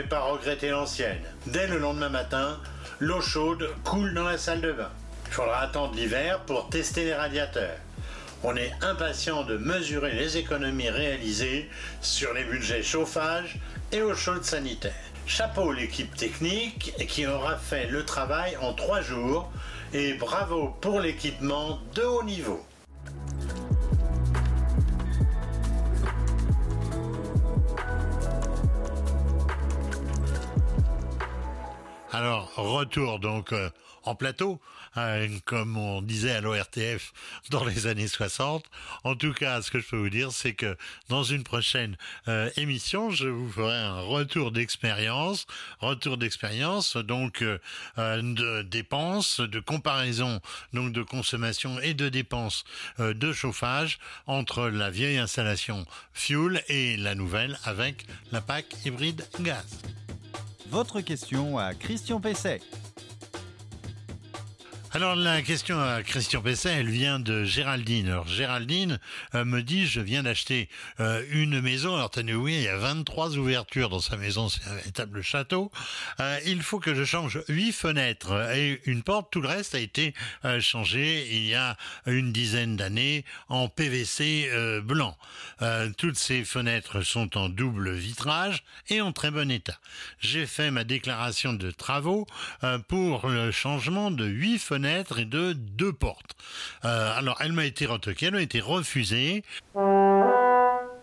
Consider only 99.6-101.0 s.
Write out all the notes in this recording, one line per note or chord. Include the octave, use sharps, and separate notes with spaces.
G3
B3